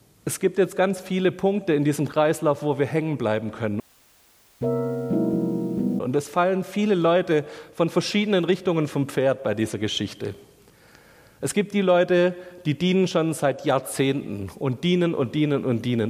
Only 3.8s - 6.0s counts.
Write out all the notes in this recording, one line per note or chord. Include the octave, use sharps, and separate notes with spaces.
C3 B3 A#4 C#5 E5
F#3 G#3 A#3 C#4 D#4 E4
F3 E4
G3 B3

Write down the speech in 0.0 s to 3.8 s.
es gibt jetzt ganz viele Punkte in diesem Kreislauf, wo wir hängen bleiben können.